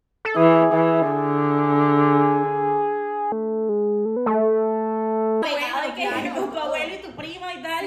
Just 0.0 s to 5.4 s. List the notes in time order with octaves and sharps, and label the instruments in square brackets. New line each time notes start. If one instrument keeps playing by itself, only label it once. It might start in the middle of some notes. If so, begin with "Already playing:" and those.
[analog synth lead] A4
[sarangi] E3 [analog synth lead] G#4
[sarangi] E3
D3
[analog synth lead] A3
G#3
A3
B3
A3